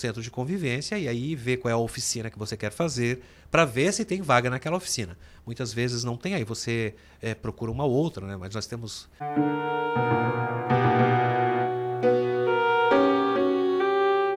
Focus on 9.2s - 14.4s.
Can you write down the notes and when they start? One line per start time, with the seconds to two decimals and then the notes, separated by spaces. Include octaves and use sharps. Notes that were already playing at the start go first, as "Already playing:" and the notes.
Already playing: D3
9.36 D3 A#4
9.95 B2
10.11 A#2
10.25 B2
10.69 B2 G4
10.84 A#2
10.99 B2
11.14 F#4
12.02 B3 F#4
12.46 A#4
12.91 C#4 G4
13.35 C#4 F#4
13.80 G4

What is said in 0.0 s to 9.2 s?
centro de convivência e aí ver qual é a oficina que você quer fazer para ver se tem vaga naquela oficina. Muitas vezes não tem, aí você é, procura uma outra, né? Mas nós temos